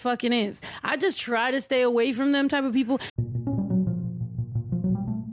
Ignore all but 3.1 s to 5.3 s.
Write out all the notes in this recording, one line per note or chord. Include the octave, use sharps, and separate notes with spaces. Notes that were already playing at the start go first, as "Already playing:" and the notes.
A#2
A#2
C#4
A#2
G3
A#2 F#3
A#2 F3
A#2
A#2
A#2
A#2
A#2 F3
F#3
A#2
G3
A#2 A3